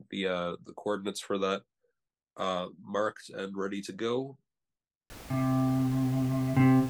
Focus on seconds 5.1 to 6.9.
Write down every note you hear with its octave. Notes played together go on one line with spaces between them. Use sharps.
C3
C3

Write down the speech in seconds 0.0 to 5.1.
the uh the coordinates for that uh marked and ready to go.